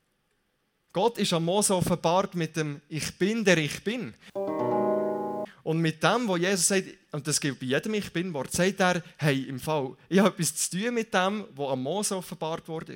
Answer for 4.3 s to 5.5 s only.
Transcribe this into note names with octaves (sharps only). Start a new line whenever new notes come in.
G3
D#3
B2
G#3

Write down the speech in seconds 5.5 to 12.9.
Und mit dem, wo Jesus sagt, und das gilt bei jedem Ich bin-Wort, sagt er, hey, im Fall, ich habe etwas zu tun mit dem, was an Mose offenbart worden